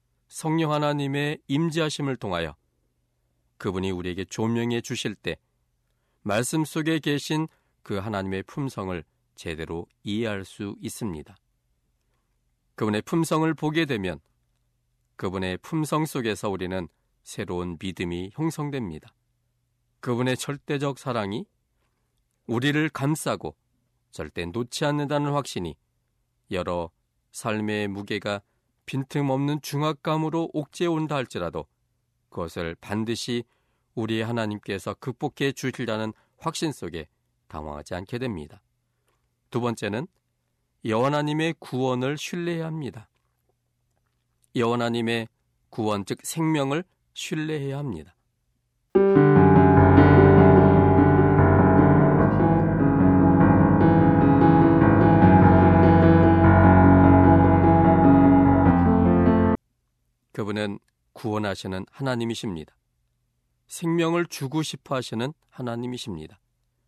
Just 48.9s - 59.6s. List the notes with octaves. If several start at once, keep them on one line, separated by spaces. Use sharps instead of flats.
G3
D3
F#2
F#2
F#1
D3
G3
F#2
G3
F#2
D3
G3
F#1
F#2
D3
F#2
G#1
E3
E3
C#3
F#2
E3
G#1
G#1
E3
C#3
C#3
E3
E3
G#1
E3
F#2
F#1
E3
E3
E3
E3
F#1
F#2
C#3
F#2
E3
E3
E3
F#2
C#3
C#3
F#1
F2
A3
F3
A3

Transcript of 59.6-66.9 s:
그분은 구원하시는 하나님이십니다. 생명을 주고 싶어 하시는 하나님이십니다.